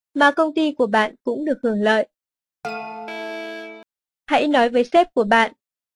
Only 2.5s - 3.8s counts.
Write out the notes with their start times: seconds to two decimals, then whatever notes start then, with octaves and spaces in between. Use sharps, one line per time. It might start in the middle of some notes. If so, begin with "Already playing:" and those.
2.65 A3 A4 F5 D#7
3.08 E4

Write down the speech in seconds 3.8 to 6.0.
Hãy nói với sếp của bạn